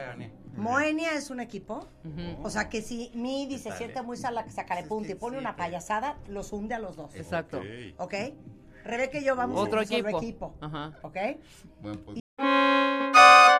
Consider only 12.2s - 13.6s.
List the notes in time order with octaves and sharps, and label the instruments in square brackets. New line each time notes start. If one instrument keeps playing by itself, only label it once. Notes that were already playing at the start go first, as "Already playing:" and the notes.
[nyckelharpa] C#4 C5
[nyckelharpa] C5 D5 [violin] F#5 [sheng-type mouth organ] D#6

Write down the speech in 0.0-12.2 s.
Ya gané. Moenia es un equipo. O sea que si mi dice siente muy sala, sacarepunta y pone una payasada, los hunde a los dos. Exacto. Ok. ¿Ok? Rebeca y yo vamos Otro a un equipo. equipo. Ajá. ¿Ok? Buen punto.